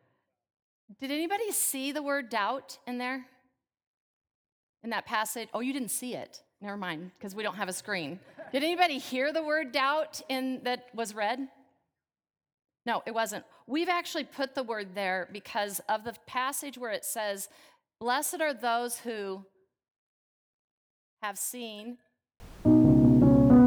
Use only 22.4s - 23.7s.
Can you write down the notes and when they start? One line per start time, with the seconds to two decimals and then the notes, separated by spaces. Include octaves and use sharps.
22.65 B2 D#4
22.84 C#2
23.03 B2
23.22 C#2 C#4
23.41 B2
23.50 B3